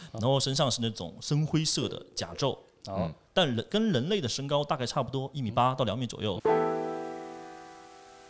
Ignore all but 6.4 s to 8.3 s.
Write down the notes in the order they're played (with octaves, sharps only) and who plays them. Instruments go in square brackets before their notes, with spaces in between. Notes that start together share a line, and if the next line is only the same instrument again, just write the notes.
[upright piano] E3 B3 E4 G4 [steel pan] A4